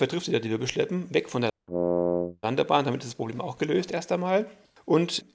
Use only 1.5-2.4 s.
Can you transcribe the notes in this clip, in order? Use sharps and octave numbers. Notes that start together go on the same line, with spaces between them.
F2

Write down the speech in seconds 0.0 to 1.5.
vertrifft wieder die Wirbelschleppen weg von der